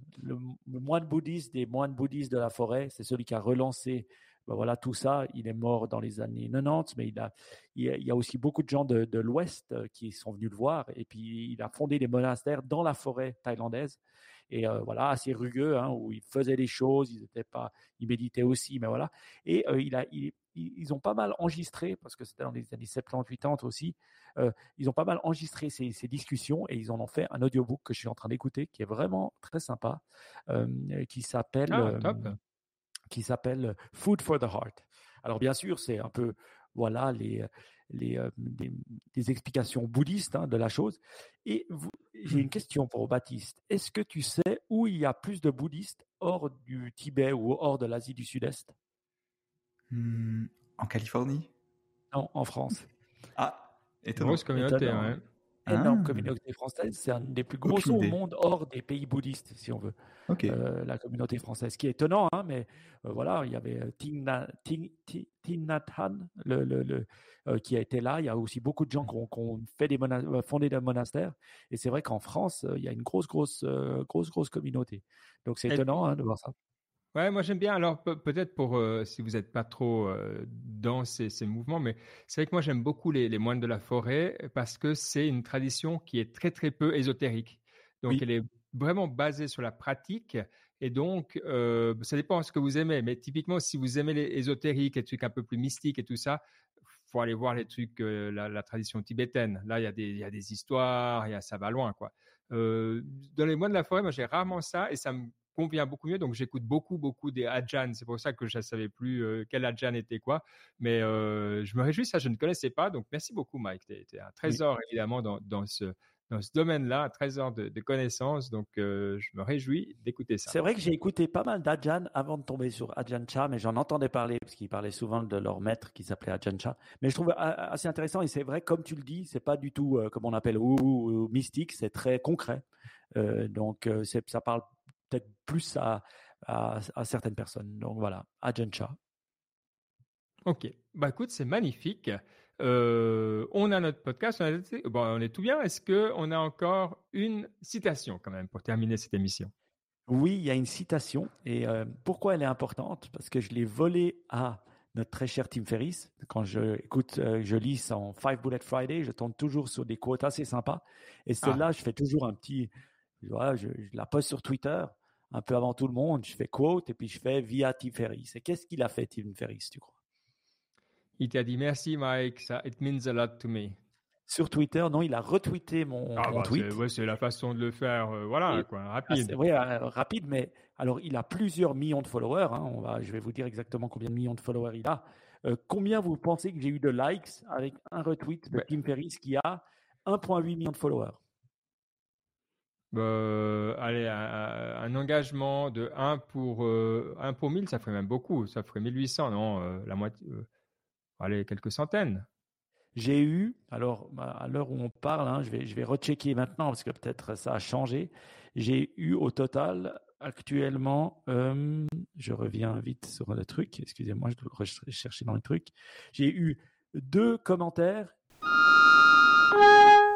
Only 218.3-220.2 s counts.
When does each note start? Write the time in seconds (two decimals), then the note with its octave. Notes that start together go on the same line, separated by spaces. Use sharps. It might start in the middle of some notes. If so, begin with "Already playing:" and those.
218.49 D#6 F6
219.55 G#4 G#5